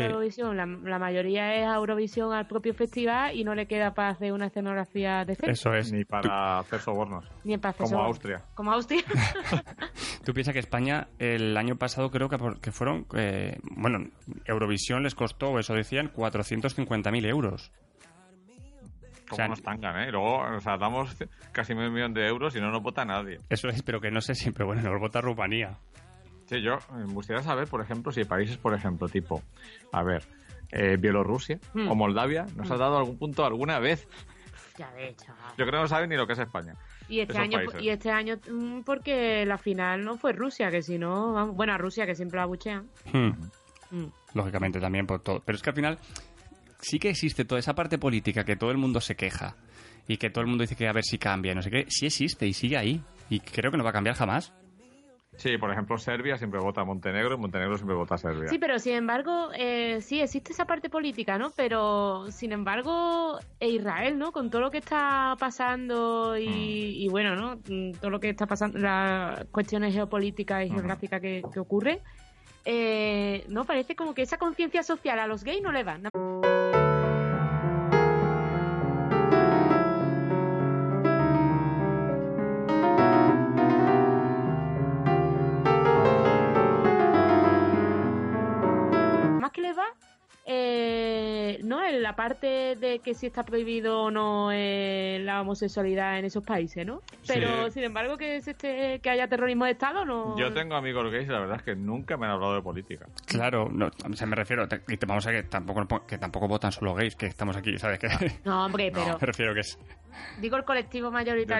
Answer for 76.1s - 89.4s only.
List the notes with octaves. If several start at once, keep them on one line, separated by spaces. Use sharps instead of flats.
F#3
F#3 B4 C#5
D2 A4 B4
D2
D#2
F3
D#2 G#4 A#4
D#2
F3
C#3
G#3 G4 A4
E4 F#4
F3
D#4 F4
F#3 E4
C#3
F#3
C#3
G3
E4
D2 D#4
D#4
D#3
G3
C#4
G#3
C#4 D#4
D#4 F4
B2 E4 F#4
D#4 F4
C3 E4
B3 D#4 F4
F4
F#4
C3 F4 G4
C3
D#2
C#3
D#2 F4 G4
C#3
A#3 G4 A4
G#4 A#4
A2
A#4 C5
D4 G#4 A#4
F#3 G4 A4
G#3 F#4 G#4
F4 G4
G2 E4
D#4 F4
G2 E4
G#3
B2
A3
F#3 D#4
A3 E4
E4
D#3 D#4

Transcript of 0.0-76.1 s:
Eurovisión, la, la mayoría es a Eurovisión al propio festival y no le queda para hacer una escenografía decente. Eso es. Ni para hacer sobornos. Ni en para hacer Como. Austria. Como Austria. Tú piensas que España el año pasado creo que, que fueron, eh, bueno, Eurovisión les costó, o eso decían, 450.000 euros. Como O sea, nos tangan, ¿eh? Y luego, o sea, damos casi medio millón de euros y no nos vota nadie. Eso es, pero que no sé si, pero bueno, nos vota Rumanía. Sí, yo eh, me gustaría saber, por ejemplo, si países, por ejemplo, tipo, a ver, eh, Bielorrusia Hmm. o Moldavia, ¿nos ha dado algún punto alguna vez? ya ves, chaval. Yo creo que no saben ni lo que es España. Y este año, países. y este año mm, porque la final no fue Rusia, que si no, vamos- bueno, a Rusia que siempre la buchean. Hmm. Mm. Lógicamente también por todo. Pero es que al final sí que existe toda esa parte política que todo el mundo se queja y que todo el mundo dice que a ver si cambia y no sé qué. Sí existe y sigue ahí. Y creo que no va a cambiar jamás. Sí, por ejemplo, Serbia siempre vota a Montenegro y Montenegro siempre vota a Serbia. Sí, pero sin embargo, eh, sí existe esa parte política, ¿no? Pero sin embargo, e Israel, ¿no? Con todo lo que está pasando y, y bueno, ¿no? Mm, Todo lo que está pasando, las cuestiones geopolíticas y geográficas que, que ocurre, eh, no parece como que esa conciencia social a los gays no le va, nada